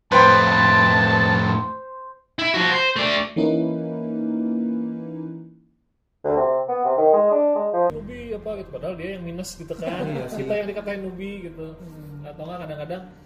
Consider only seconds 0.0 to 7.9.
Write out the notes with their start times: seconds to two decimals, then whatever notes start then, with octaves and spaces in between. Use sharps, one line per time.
0.12 F2 A2 B4 C5 G5 A5
2.39 E4
2.54 F3 F#4
2.72 C5
2.96 A3 D5
3.36 E3 A#3 C#4 D#4 E4 B4
6.24 D2
6.36 C3
6.69 B3
6.85 C3
6.97 D#3
7.13 G#3
7.31 D4
7.55 G#3
7.73 F3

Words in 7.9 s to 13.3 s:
nubi apa gitu, padahal dia yang minus gitu kan, Iya sih. kita yang dikatain nubi gitu, atau enggak kadang-kadang